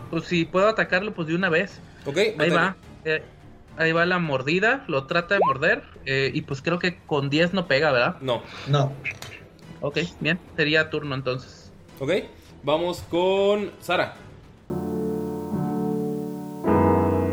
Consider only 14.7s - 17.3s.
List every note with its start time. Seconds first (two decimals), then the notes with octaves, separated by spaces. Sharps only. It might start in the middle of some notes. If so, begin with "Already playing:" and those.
Already playing: F2 D3 F#3 A3
15.51 D3 F#3 A3
16.64 F#2 D#3 G#3 B3 E4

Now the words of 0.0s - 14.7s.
Pues si puedo atacarlo, pues de una vez. Ok, Ahí batalla. va. eh, ahí va la mordida. Lo trata de morder. eh, y pues creo que con 10 no pega, ¿verdad? No. No. Ok, bien. Sería turno entonces. Ok. Vamos con Sara.